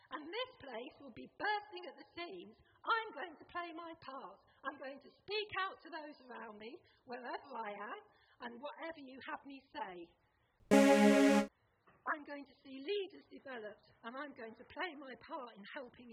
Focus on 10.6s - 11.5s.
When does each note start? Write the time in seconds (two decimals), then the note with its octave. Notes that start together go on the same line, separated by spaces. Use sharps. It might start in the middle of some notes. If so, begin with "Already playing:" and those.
10.71 G#3 C#4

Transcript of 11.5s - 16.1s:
I'm going to see leaders developed, and I'm going to play my part in helping